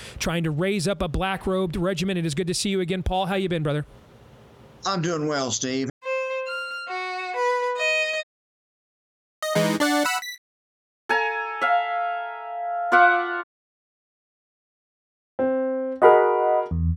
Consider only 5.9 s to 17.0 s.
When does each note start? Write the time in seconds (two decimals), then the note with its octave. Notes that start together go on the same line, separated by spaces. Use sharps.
6.03 C5
6.45 F6
6.88 F#4
7.35 B4
7.76 D#5
9.42 D#5
9.55 E3 G#3 D#4
9.80 D4 D5 F#5
10.05 F#5 B5 E6
10.22 B6
11.09 A4 G#5 A#5
11.61 E5 F5
12.92 F4 D5 E5 F#5
15.39 C4
16.02 F#4 G#4 A#4 D#5 F#5 B5
16.71 E2